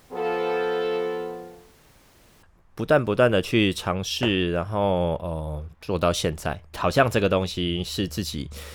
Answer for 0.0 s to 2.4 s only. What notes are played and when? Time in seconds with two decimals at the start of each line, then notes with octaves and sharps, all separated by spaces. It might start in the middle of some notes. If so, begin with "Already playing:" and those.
0.12 F3 B3 A4